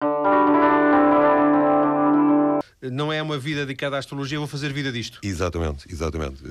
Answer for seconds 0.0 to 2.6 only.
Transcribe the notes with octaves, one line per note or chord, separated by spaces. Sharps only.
D3
G3
F#4
D3
E4
D4
D3
G3 C4
D3 E4
D4
D3
C4
D3
D3 D4
G3
E4
D3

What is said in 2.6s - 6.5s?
não é uma vida dedicada à astrologia, eu vou fazer vida disto. Exatamente, exatamente.